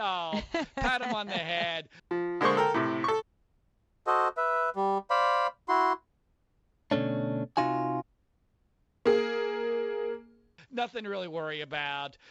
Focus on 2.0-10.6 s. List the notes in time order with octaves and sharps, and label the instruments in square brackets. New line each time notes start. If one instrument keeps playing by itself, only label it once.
[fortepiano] F3
D3 G#3 A#3 G#4 C5 C#6
A4 A#4 G5
A2 C3
A4 C#6
[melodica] F#4 A4 C5 D#5
B4 E5
G3
C5 D5 F5 B5
E4 F#4 C6
[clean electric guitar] B2 D3 A3 C#4 D4
C3 D4 D#4 F4 F#4 G#5
[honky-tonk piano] A#3 G#4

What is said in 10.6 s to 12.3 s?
Nothing to really worry about.